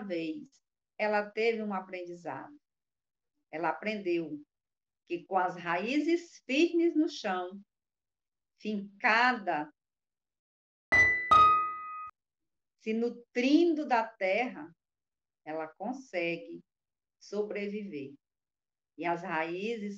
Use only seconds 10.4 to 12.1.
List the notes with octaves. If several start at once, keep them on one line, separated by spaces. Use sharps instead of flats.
B6
D#6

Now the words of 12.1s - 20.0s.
se nutrindo da terra, ela consegue sobreviver. E as raízes